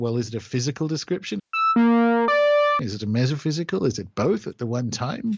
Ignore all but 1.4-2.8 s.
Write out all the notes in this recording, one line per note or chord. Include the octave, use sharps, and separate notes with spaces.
E6
A#3
D5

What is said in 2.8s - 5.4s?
Is it a metaphysical? Is it both at the one time?